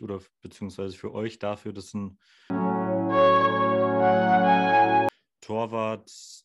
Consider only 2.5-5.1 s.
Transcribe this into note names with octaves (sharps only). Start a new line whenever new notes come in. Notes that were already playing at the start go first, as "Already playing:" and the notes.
Already playing: A2 F#3 C#4
C#5
F#5
G#5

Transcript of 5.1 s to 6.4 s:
Torwart